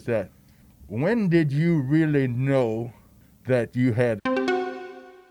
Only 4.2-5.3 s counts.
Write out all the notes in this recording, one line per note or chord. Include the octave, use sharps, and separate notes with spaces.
C4
G4
F#4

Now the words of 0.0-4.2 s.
that when did you really know that you had